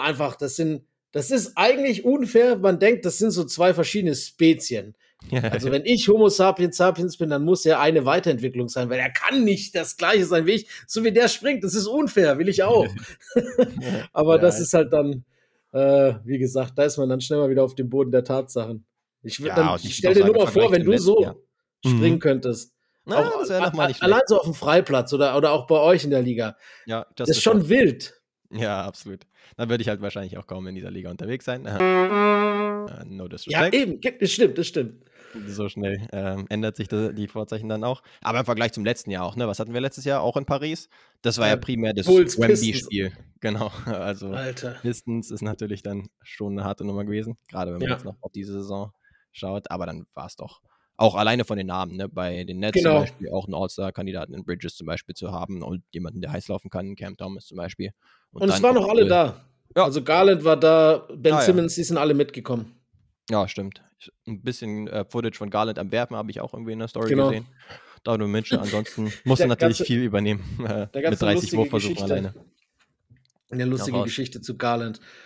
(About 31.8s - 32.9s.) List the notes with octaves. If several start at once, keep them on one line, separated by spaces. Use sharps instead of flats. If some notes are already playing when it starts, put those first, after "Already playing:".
Already playing: F#3
G#3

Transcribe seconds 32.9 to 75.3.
no disrespect. Ja, eben, das stimmt, das stimmt. So schnell ähm, ändert sich das, die Vorzeichen dann auch. Aber im Vergleich zum letzten Jahr auch, ne? Was hatten wir letztes Jahr auch in Paris? Das war ja, ja primär das Wembley-Spiel. Genau. Also Alter. Pistons ist natürlich dann schon eine harte Nummer gewesen, gerade wenn man ja. jetzt noch auf diese Saison schaut. Aber dann war es doch auch alleine von den Namen, ne? bei den Nets genau. zum Beispiel auch einen All-Star-Kandidaten in Bridges zum Beispiel zu haben und jemanden, der heiß laufen kann, Cam Thomas zum Beispiel. Und, und es waren noch alle äh, da. Ja. Also Garland war da, Ben ah, Simmons, ja. die sind alle mitgekommen. Ja, stimmt. Ein bisschen äh, Footage von Garland am Werfen habe ich auch irgendwie in der Story genau. gesehen. Donovan Mitchell, ansonsten musste natürlich ganze, viel übernehmen äh, mit 30 Wurfversuchen alleine. Eine lustige Geschichte zu Garland.